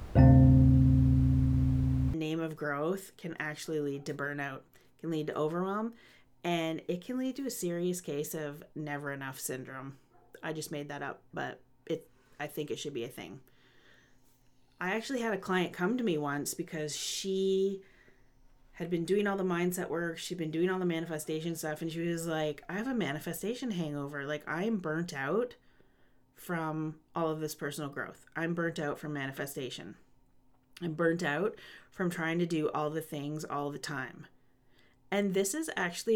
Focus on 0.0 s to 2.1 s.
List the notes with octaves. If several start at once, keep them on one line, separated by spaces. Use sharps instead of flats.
D2 G2 C3 C4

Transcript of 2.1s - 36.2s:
name of growth can actually lead to burnout, can lead to overwhelm, and it can lead to a serious case of never enough syndrome. I just made that up, but it I think it should be a thing. I actually had a client come to me once because she had been doing all the mindset work, she'd been doing all the manifestation stuff, and she was like, I have a manifestation hangover. Like, I'm burnt out from all of this personal growth. I'm burnt out from manifestation. I'm burnt out from trying to do all the things all the time. And this is actually